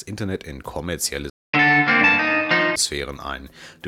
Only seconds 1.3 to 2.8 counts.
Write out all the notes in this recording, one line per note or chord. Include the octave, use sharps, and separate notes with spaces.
D3 A4
A#3 C4
G2 A5
D#4
F3 D#4